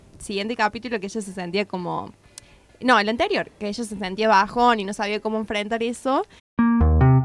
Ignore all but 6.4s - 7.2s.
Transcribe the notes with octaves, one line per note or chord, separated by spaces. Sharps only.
A#3
D#2
C3